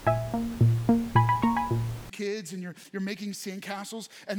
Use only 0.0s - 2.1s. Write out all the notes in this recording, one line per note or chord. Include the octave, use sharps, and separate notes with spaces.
A#2 E5 G#5
A#3
A#2
A#3
A#2 G#5 B5
G#5 B5
A#3 A#5 C#6
G#5 B5
A#2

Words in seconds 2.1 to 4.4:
kids and you're, you're making sandcastles and